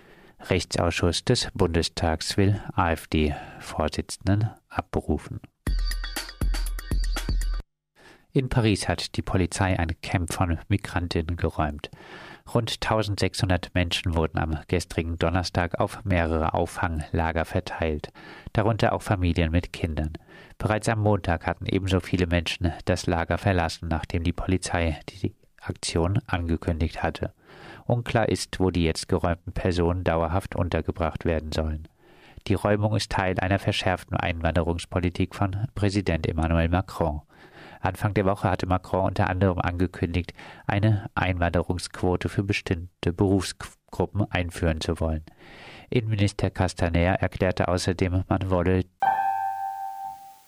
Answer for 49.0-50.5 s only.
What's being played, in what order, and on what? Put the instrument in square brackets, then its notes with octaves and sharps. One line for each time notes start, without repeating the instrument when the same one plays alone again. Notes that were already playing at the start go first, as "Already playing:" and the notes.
[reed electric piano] G5 A5